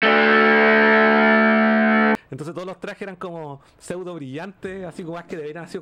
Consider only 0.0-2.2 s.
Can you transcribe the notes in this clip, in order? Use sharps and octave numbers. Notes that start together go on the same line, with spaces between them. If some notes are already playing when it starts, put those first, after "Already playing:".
A3 D4